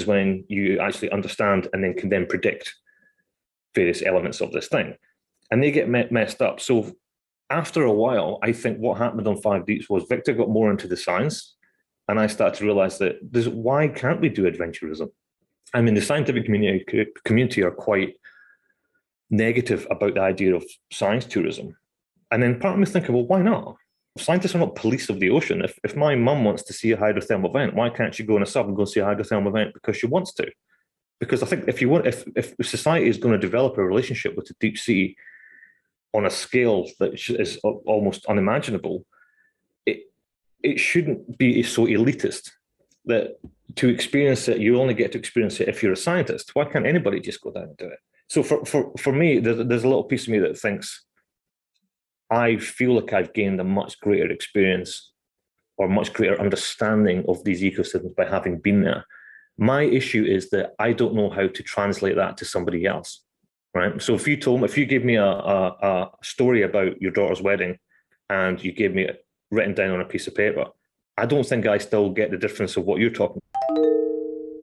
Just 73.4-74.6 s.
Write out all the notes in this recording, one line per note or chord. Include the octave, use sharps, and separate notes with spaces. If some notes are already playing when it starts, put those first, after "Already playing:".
G5
E5
D#4
A#4
A4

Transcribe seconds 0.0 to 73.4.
is when you actually understand and then can then predict various elements of this thing, and they get me- messed up. So after a while, I think what happened on Five Deeps was Victor got more into the science, and I started to realize that there's, why can't we do adventurism? I mean, the scientific community community are quite negative about the idea of science tourism, and then part of me is thinking, well, why not? Scientists are not police of the ocean. If if my mum wants to see a hydrothermal vent, why can't she go in a sub and go see a hydrothermal vent because she wants to? Because I think if you want, if if society is going to develop a relationship with the deep sea on a scale that is al- almost unimaginable, it it shouldn't be so elitist that to experience it, you only get to experience it if you're a scientist. Why can't anybody just go down and do it? So for for for me, there's, there's a little piece of me that thinks I feel like I've gained a much greater experience or much greater understanding of these ecosystems by having been there. My issue is that I don't know how to translate that to somebody else right? So if you told me, if you gave me a, a, a story about your daughter's wedding and you gave me it written down on a piece of paper, I don't think I still get the difference of what you're talking